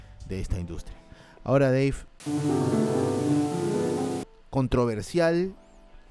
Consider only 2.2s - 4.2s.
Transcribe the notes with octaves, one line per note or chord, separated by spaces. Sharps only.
D3
D3
C3
B2
A3
B3
C3
B2
D3
D3
F3
G#3
B3
B3
C4